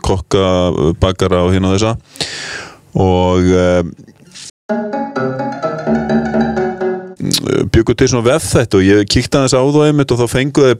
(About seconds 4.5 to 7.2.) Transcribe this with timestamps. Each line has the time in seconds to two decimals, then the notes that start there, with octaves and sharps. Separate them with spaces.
4.70 G#3
4.93 C#4
5.16 C3 E5
5.39 C#4
5.52 F5
5.63 D#3 E5
5.79 F5
5.87 D2
5.95 F#5
6.10 D2 G5
6.26 F#5
6.34 D2
6.41 G5
6.57 F#3 F#5
6.81 F#3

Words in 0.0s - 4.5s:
kokka, bakara og hérna þessa. Og um,